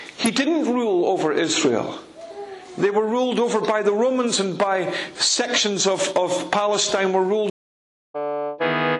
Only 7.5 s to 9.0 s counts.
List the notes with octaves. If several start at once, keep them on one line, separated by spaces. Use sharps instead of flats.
D3
D#3 E3 B3 G#4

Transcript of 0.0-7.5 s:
he didn't rule over Israel. They were ruled over by the Romans and by sections of, of Palestine were ruled